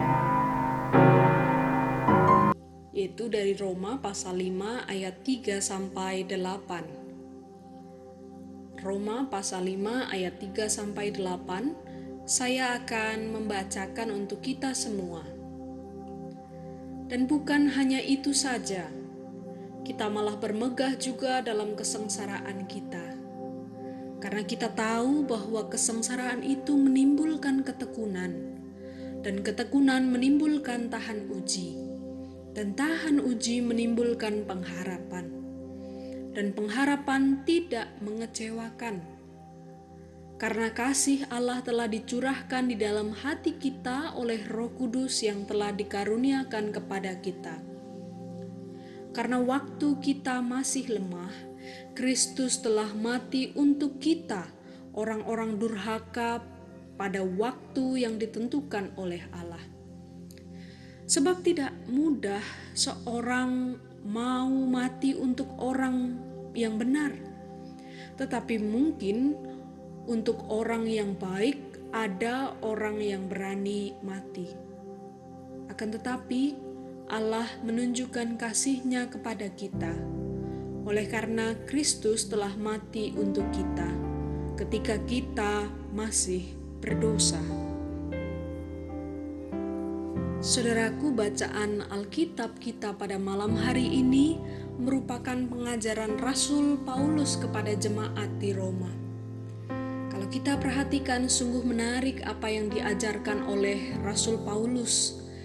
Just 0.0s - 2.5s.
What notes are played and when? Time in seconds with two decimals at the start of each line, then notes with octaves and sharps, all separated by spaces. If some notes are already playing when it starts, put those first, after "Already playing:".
Already playing: C#2 C3 D#3 B5
0.93 C2 C3 D#3 F#3
2.08 G#2 D#3 F#3 B5
2.28 C6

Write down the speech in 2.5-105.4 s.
yaitu dari Roma pasal 5 ayat 3 sampai 8. Roma pasal 5 ayat 3 sampai 8 saya akan membacakan untuk kita semua. Dan bukan hanya itu saja, kita malah bermegah juga dalam kesengsaraan kita karena kita tahu bahwa kesengsaraan itu menimbulkan ketekunan, dan ketekunan menimbulkan tahan uji, dan tahan uji menimbulkan pengharapan, dan pengharapan tidak mengecewakan. Karena kasih Allah telah dicurahkan di dalam hati kita oleh Roh Kudus yang telah dikaruniakan kepada kita. Karena waktu kita masih lemah, Kristus telah mati untuk kita, orang-orang durhaka, pada waktu yang ditentukan oleh Allah. Sebab tidak mudah seorang mau mati untuk orang yang benar, tetapi mungkin untuk orang yang baik ada orang yang berani mati. Akan tetapi, Allah menunjukkan kasih-Nya kepada kita oleh karena Kristus telah mati untuk kita ketika kita masih berdosa. Saudaraku, bacaan Alkitab kita pada malam hari ini merupakan pengajaran Rasul Paulus kepada jemaat di Roma. Kalau kita perhatikan, sungguh menarik apa yang diajarkan oleh Rasul Paulus